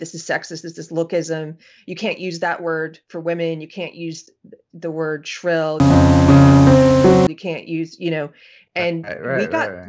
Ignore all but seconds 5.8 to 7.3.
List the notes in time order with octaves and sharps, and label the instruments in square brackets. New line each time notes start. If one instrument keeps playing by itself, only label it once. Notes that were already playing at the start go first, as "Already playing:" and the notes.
Already playing: [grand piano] F2 C#3
F2
C#3
C4
F#3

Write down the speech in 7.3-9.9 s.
You can't use, you know, and Right, we got right, right.